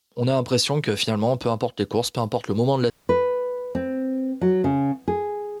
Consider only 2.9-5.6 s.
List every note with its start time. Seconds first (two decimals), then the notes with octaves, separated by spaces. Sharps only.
3.09 B4
3.75 C4
4.41 F#3
4.64 C#3
5.08 G#4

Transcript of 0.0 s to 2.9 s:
On a l'impression que finalement, peu importe les courses, peu importe le moment de la